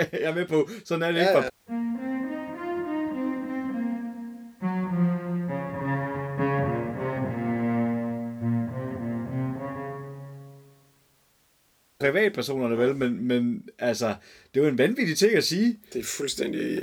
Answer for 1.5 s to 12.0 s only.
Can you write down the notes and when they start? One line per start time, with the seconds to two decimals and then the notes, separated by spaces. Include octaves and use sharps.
1.70 A#3
1.99 C4
2.28 D#4
2.57 F4
2.87 D#4
3.15 C4
3.45 C4
3.74 A#3
4.62 F#3
4.91 F3
5.49 C#3
5.78 C#3
6.37 C#3
6.66 A#2
6.96 C3
7.25 A#2
8.42 A#2
8.71 C3
9.00 A#2
9.30 C3
9.59 C#3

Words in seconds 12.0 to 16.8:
privatpersonerne, vel, men, men altså, det er jo en vanvittig ting at sige. Det er fuldstændig...